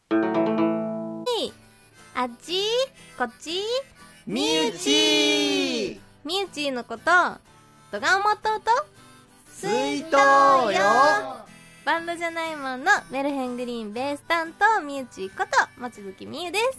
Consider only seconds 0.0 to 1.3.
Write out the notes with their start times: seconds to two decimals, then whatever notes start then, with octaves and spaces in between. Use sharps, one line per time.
0.11 A2
0.23 F#3
0.34 E3
0.46 A3
0.58 E3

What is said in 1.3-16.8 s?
イ。あっち？こっち？みゆちみゆちのこと、ドガンモトと、水筒よバンドじゃないもんのメルヘングリーンベース担当みゆちこと、もちづきみゆです。